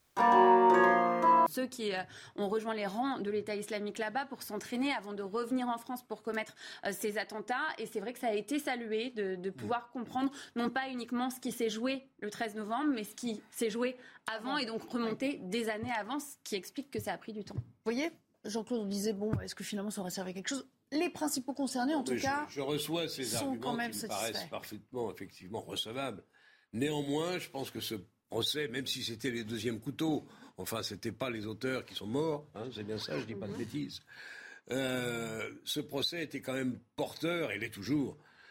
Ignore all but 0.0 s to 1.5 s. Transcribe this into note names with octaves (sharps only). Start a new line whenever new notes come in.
G3 A#3 D5
F#3
F3 C#5
C6
E4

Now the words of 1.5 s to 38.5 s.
ceux qui euh, ont rejoint les rangs de l'État islamique là-bas, pour s'entraîner avant de revenir en France pour commettre ces attentats. Et c'est vrai que ça a été salué de, de pouvoir mmh. comprendre, non pas uniquement ce qui s'est joué le 13 novembre, mais ce qui s'est joué avant et donc remonter des années avant, ce qui explique que ça a pris du temps. Vous voyez, Jean-Claude disait, bon, est-ce que finalement ça aurait servi à quelque chose? Les principaux concernés, en tout cas, je reçois ces arguments quand même qui me paraissent parfaitement, effectivement, recevables. Néanmoins, je pense que ce procès, même si c'était les deuxièmes couteaux, enfin, c'était pas les auteurs qui sont morts, hein, c'est bien ça, je dis pas de bêtises. Euh, ce procès était quand même porteur, et l'est toujours,